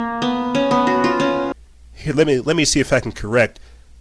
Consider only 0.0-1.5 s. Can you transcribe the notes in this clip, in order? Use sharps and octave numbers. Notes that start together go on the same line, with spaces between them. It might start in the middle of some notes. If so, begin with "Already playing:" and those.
Already playing: A#3
B3
C#4
B3
F#4
F4
C#4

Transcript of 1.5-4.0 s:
Here, let me let me see if I can correct